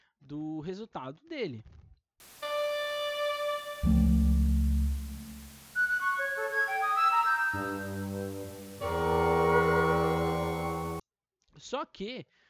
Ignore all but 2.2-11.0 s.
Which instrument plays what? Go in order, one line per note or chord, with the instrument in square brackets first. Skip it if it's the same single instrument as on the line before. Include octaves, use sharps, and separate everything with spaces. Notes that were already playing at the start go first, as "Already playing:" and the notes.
[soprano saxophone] D5
[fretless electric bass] C#2 F3 A3
[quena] F#6
F#6
C#6
C#5
A4
G#6
G5
D#6
E6
A#5
G6
[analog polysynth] G2
[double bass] E2 [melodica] C4 C#6 [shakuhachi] A#4 [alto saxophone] D5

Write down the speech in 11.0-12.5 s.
Só que